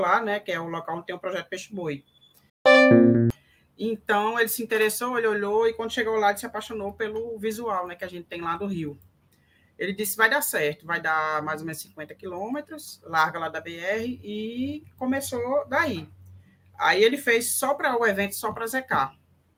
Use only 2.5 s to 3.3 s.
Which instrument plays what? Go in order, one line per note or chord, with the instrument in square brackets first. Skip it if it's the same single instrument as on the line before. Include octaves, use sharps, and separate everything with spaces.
[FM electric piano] C4 [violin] D5
[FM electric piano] A#2
A#2